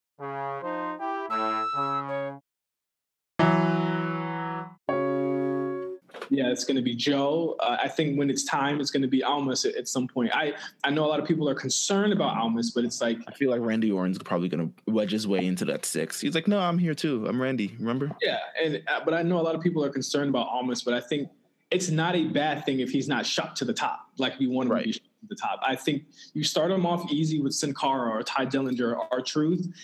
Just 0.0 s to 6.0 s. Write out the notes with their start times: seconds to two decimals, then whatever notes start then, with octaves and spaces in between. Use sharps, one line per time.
0.19 C#3
0.62 F3 D#4 C5
1.00 E4 G4
1.30 A2 E6
1.74 C#3
2.08 C#5
3.39 E3 F#3
4.89 C#3 C#4 F#4 C#5